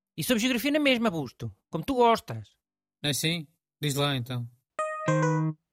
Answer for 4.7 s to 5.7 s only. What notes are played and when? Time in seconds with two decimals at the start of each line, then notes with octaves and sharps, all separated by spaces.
4.79 D#5
5.08 D#3 C5
5.23 B4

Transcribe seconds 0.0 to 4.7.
E sobre geografia na mesma, Busto. Como tu gostas. É sim? Diz lá então.